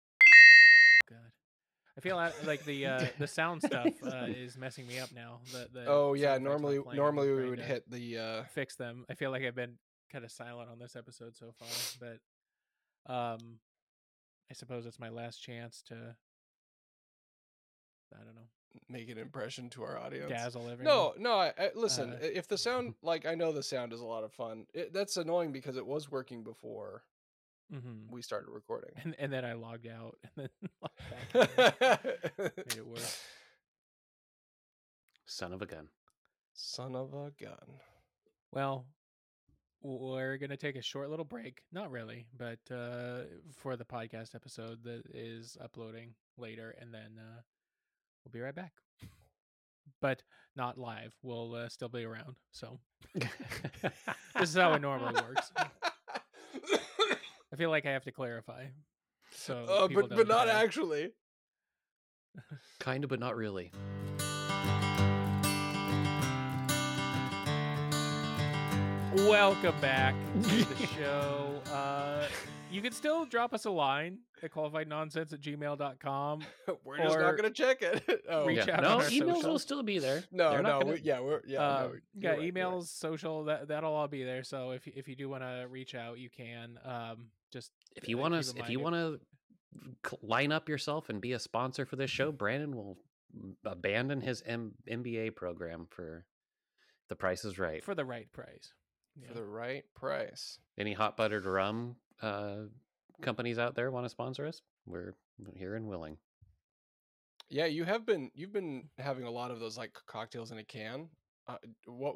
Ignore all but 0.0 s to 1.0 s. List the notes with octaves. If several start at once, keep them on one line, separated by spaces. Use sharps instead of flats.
C7
E7
A#6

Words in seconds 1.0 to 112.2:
god. I feel like, like the uh the sound stuff uh, is messing me up now the, the oh yeah sound effects not normally normally we would hit the uh fix them. I feel like i've been kind of silent on this episode so far but um i suppose it's my last chance to i don't know make an impression to our audience dazzle everyone No, no. I, I, listen, Uh, if the sound, like, I know the sound is a lot of fun. It, that's annoying because it was working before hmm we started recording. and, and then i logged out and then logged back. Made it work. Son of a gun. Son of a gun. Well, we're going to take a short little break. Not really, but uh, for the podcast episode that is uploading later, and then uh, we'll be right back. But not live. We'll uh, still be around. So this is how it normally works. I feel like I have to clarify. So, Uh, but but don't actually. kind of, but not really. Welcome back to the show. Uh, you can still drop us a line at qualifiednonsense at gmail.com. We're just not gonna check it. oh reach Yeah. out No, on our emails will still be there. no, They're no, gonna- we, yeah, we're yeah, uh, no, yeah, right, emails, right. social, that that'll all be there. So if if you do want to reach out, you can. Um, just If you want to, if you want to line up yourself and be a sponsor for this show, Brandon will abandon his M- MBA program for the price is right. for the right price. For the right price. Any hot buttered rum uh, companies out there want to sponsor us? We're here and willing. Yeah, you have been you've been having a lot of those like cocktails in a can. Uh, what